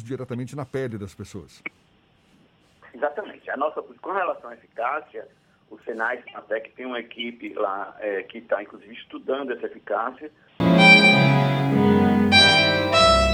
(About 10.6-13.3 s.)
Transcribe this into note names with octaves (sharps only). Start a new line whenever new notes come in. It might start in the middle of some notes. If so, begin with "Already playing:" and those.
Already playing: A#2 F3 G#3 C#4 E4
G5
C#3 F#3 B3 E4 G#4
F#2 D#3 G#3 B3
G2 D#3 G3 C4 E4 G5
C2 A#2 F#3 E5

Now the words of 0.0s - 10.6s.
diretamente na pele das pessoas. Exatamente. A nossa, com relação à eficácia, o Senai até que tem uma equipe lá é, que está, inclusive, estudando essa eficácia.